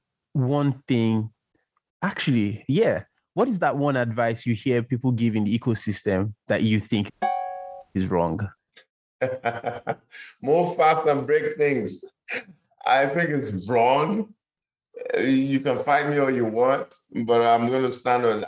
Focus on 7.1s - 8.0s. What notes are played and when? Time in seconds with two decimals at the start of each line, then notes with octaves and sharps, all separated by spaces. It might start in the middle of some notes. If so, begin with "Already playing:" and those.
7.22 C#5 F#5 G5